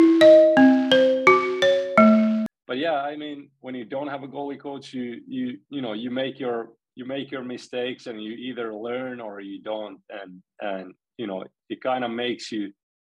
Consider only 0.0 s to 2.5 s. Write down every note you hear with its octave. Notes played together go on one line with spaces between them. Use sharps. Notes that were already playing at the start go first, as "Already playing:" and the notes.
Already playing: E4
D#5
C4
C5
F#4
C#5
A3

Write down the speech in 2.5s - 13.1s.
but yeah, I mean, when you don't have a goalie coach, you you you know you make your you make your mistakes and you either learn or you don't, and and you know it kind of makes you